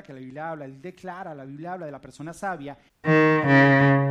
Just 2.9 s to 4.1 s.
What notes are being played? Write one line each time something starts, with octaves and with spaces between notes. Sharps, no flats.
D#3
C#3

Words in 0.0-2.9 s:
que la Biblia habla, él declara, la Biblia habla de la persona sabia,